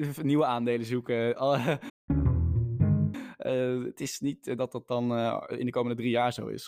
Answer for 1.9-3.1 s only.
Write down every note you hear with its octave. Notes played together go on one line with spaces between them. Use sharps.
D2 D3 C#4
E2 B2
A#2
G2 D3 D#3 G#3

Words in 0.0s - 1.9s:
nieuwe aandelen zoeken. Uh,